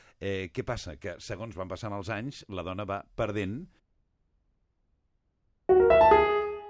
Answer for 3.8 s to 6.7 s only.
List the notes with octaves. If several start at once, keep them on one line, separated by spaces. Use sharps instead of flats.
F#4
A#4
E5
A5
G#4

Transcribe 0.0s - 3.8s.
Eh, què passa? Que segons van passant els anys, la dona va perdent